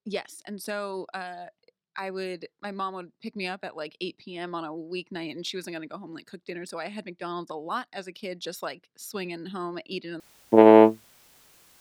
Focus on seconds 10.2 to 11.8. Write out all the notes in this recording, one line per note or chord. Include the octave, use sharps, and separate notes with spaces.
A2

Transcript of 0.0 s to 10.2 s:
yes, and so uh, I would my mom would pick me up at like 8 p.m. on a weeknight, and she wasn't gonna go home and, like cook dinner. So I had McDonald's a lot as a kid, just like swinging home, eating in